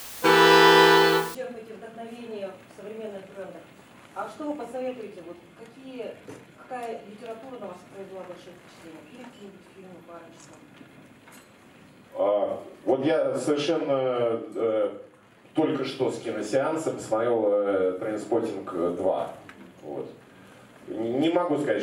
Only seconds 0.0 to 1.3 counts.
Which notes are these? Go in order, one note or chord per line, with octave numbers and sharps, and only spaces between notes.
E3 A#3 G4 A4 B4